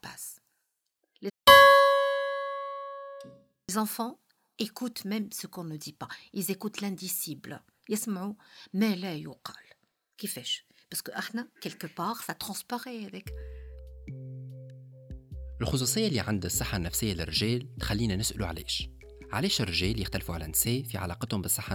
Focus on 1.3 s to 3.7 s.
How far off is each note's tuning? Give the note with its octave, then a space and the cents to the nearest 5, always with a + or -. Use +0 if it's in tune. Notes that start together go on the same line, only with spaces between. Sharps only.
C#5 +0 B5 +45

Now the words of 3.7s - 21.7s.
enfants écoutent même ce qu'on ne dit pas. Ils écoutent l'indicible. يسمعوا ما لا يقال. كيفاش؟ parce que إحنا quelque part ça transparaît هذاك الخصوصية اللي عند الصحة النفسية للرجال تخلينا نسألوا علاش؟ علاش الرجال يختلفوا على النساء في علاقتهم بالصحة